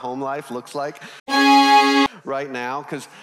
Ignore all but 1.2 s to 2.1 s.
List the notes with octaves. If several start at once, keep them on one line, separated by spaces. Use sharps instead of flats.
C#4 G#4 G#5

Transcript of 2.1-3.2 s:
right now. Because